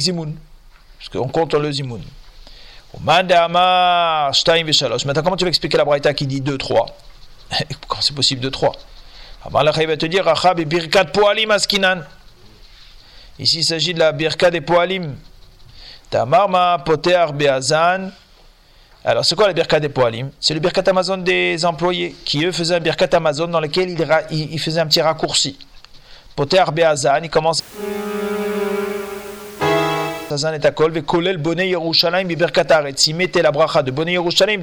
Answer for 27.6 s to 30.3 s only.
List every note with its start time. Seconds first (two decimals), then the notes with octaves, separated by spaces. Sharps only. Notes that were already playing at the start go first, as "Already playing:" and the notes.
27.75 G3 G#3
29.61 D#3 E4 G#4 B4 E5